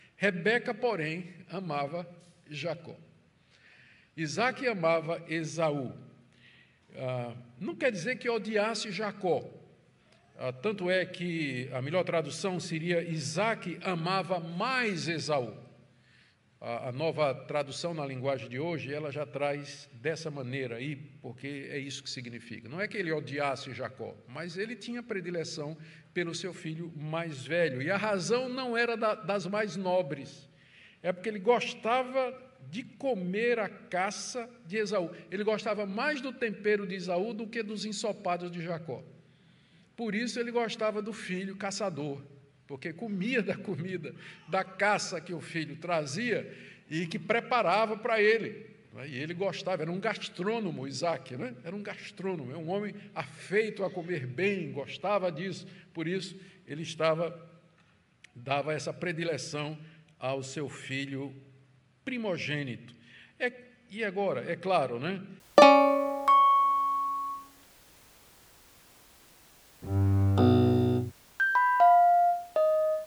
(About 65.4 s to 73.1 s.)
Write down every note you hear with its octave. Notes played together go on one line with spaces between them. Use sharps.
C#4 D5
C#6
G2
B1
G6
B5
F5
D#5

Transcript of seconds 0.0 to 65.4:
Rebeca, porém, amava Jacó. Isaac amava Esaú. Ah, não quer dizer que odiasse Jacó, ah, tanto é que a melhor tradução seria Isaac amava mais Esaú. A, a, nova tradução na linguagem de hoje, ela já traz dessa maneira aí, porque é isso que significa. Não é que ele odiasse Jacó, mas ele tinha predileção pelo seu filho mais velho. E a razão não era da, das mais nobres, é porque ele gostava de comer a caça de Esaú. Ele gostava mais do tempero de Esaú do que dos ensopados de Jacó. Por isso ele gostava do filho caçador, porque comia da comida, da caça que o filho trazia e que preparava para ele. E ele gostava, era um gastrônomo, Isaac, né? era um gastrônomo, é um homem afeito a comer bem, gostava disso, por isso ele estava, dava essa predileção ao seu filho primogênito. É, e agora, é claro, né?